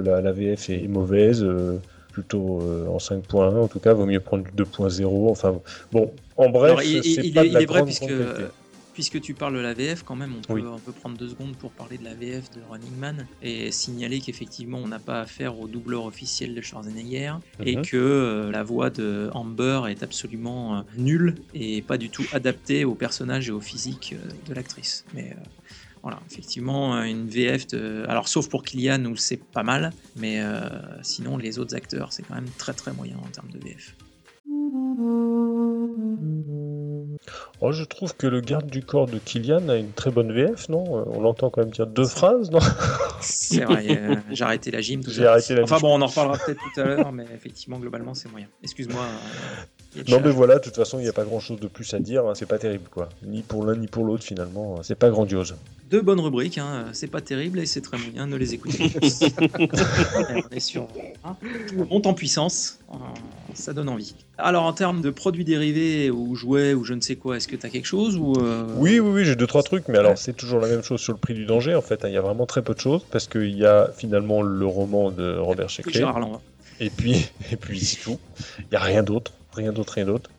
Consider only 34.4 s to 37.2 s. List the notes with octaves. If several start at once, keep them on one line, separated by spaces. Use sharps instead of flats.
D4
C4
A#3
A3
D#3
D3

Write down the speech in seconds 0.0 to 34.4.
La, la VF est mauvaise. plutôt en 5.1 en tout cas vaut mieux prendre du 2.0 enfin bon en bref Alors, il, c'est il- pas il de la est vrai, puisque. Puisque tu parles de la VF, quand même, on peut, Oui. on peut prendre deux secondes pour parler de la VF de Running Man et signaler qu'effectivement, on n'a pas affaire au doubleur officiel de Schwarzenegger et Mhm. que euh, la voix de Amber est absolument euh, nulle et pas du tout adaptée au personnage et au physique euh, de l'actrice. Mais voilà, effectivement, une VF de. Alors, sauf pour Kylian où c'est pas mal, mais sinon, les autres acteurs, c'est quand même très très moyen en termes de VF.